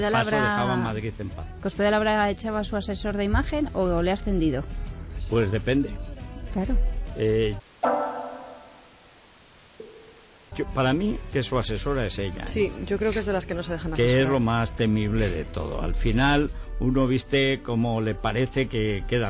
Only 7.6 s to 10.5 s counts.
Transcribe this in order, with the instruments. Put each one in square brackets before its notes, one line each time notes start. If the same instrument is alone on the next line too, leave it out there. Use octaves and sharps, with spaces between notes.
[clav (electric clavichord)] B3 C4 D4 E5 F5